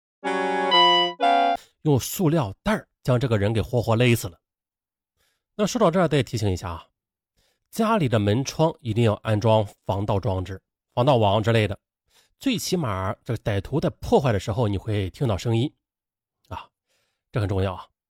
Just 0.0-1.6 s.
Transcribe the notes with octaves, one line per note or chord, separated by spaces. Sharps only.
F#3 G3 C#4
F3 B5
B3 C#4 B4 F5 G5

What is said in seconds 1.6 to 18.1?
用塑料袋将这个人给活活勒死了。那说到这儿，得提醒一下啊，家里的门窗一定要安装防盗装置。防盗网之类的，最起码这个歹徒在破坏的时候，你会听到声音啊，这很重要啊。